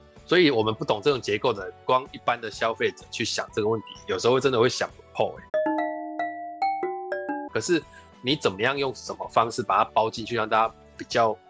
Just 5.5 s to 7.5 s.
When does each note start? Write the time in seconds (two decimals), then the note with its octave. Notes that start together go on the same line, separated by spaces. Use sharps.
5.54 D#5
5.66 D#4
5.78 F5
6.19 F5
6.62 G5
6.83 F#4
7.12 D5
7.29 D4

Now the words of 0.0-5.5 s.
所以我们不懂这种结构的，光一般的消费者去想这个问题，有时候会真的会想不透欸。